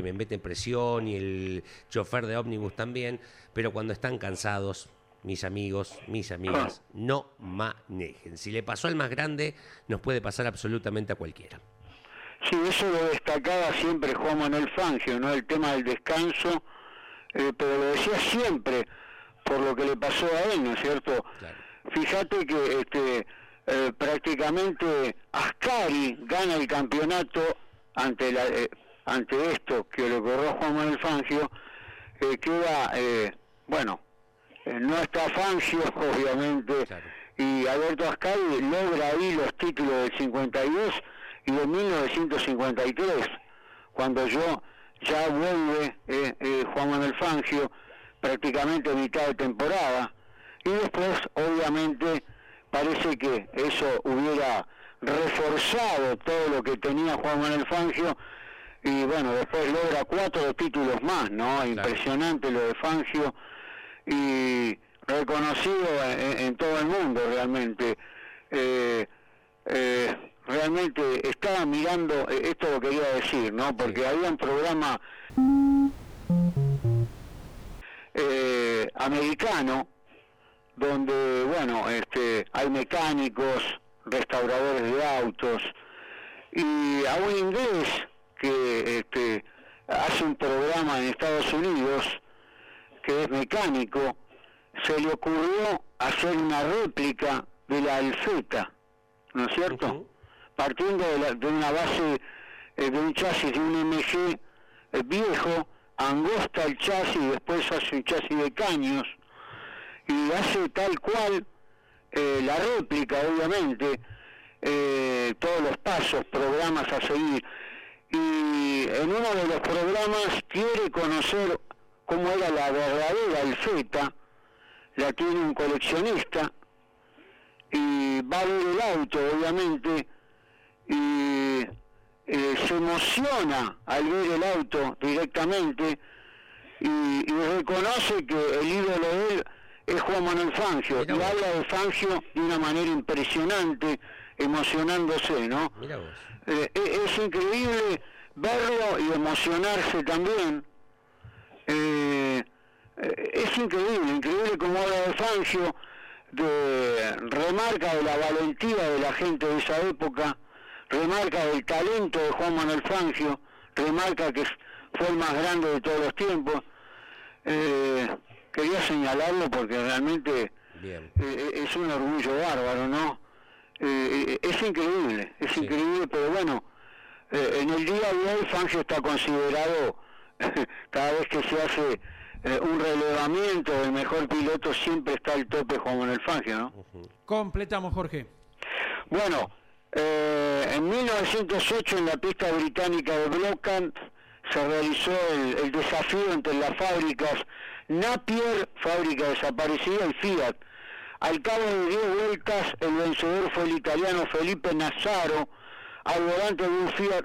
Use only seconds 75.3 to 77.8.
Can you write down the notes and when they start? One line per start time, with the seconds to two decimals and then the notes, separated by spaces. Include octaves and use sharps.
75.37 C4
75.48 C#4
76.30 F3
76.56 C#3
76.84 A#2